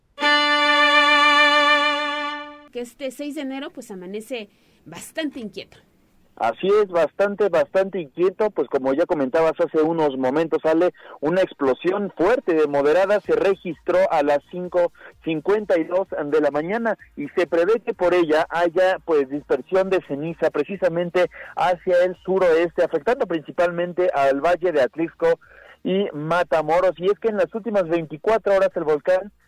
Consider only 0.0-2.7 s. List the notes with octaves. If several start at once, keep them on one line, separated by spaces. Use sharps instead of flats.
D4 D5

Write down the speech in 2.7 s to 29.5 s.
que este 6 de enero pues amanece bastante inquieto. Así es, bastante, bastante inquieto, pues como ya comentabas hace unos momentos, sale una explosión fuerte de moderada, se registró a las 5.52 de la mañana y se prevé que por ella haya pues dispersión de ceniza precisamente hacia el suroeste, afectando principalmente al valle de Atlixco y Matamoros. Y es que en las últimas 24 horas el volcán